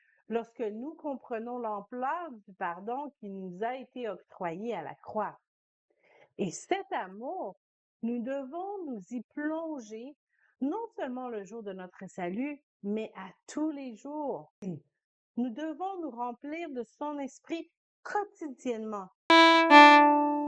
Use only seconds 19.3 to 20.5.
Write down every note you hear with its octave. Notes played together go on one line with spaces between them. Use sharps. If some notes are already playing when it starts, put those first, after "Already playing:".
Already playing: E4
D4